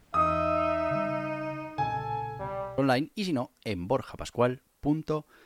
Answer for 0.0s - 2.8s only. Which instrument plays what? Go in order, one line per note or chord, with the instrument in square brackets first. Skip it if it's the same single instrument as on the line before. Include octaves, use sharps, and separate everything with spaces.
[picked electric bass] E2 [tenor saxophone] D#4 [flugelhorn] E5 [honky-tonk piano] D#6
[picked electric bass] C#3 G3
[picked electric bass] B1 A#2 C#3 [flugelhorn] A4 [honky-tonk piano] G#5
[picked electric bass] B1 [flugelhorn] G3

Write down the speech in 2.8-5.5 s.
online y si no, en borjapascual.tv.